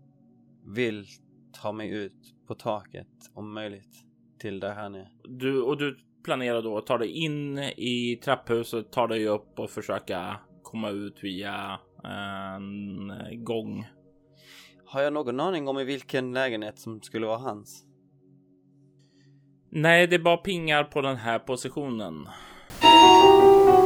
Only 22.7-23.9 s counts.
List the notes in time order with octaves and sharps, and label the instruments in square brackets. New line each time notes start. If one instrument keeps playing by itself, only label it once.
[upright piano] E4 [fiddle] A#5
[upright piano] F#4
G4
G4
F#4